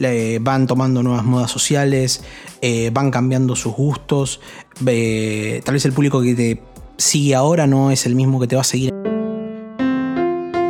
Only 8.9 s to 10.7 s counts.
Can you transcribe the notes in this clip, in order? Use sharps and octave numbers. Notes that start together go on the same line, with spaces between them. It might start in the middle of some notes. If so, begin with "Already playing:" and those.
Already playing: G3
A3
C4
F4
F4